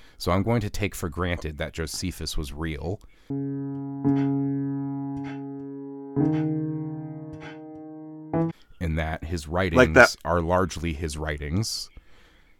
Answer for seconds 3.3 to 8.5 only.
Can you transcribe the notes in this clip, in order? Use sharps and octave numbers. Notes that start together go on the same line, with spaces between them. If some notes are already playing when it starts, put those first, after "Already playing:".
Already playing: C#3
C#3
C#3
D#3
E3